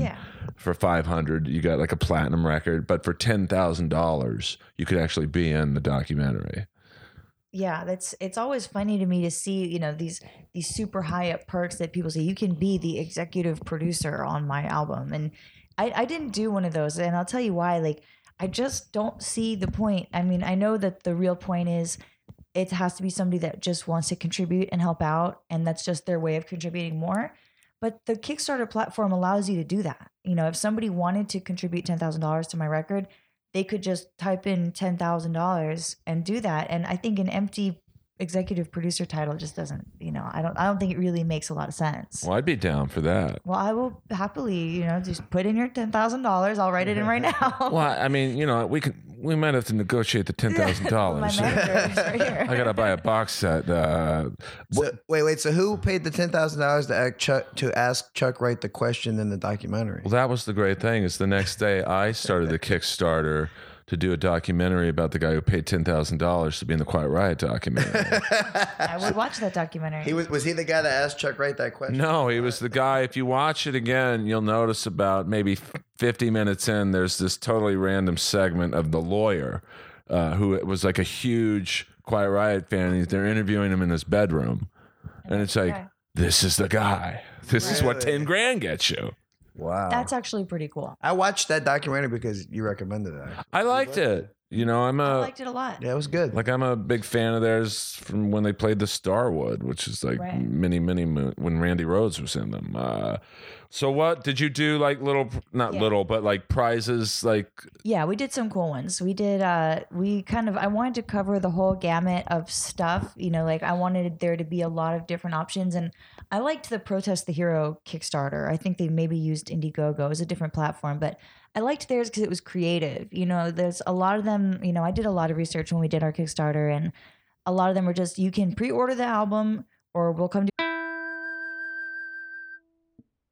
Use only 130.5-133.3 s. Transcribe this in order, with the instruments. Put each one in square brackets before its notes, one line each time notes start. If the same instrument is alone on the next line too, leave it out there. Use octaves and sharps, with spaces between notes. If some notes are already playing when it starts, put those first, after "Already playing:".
[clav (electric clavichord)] E4 [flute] G6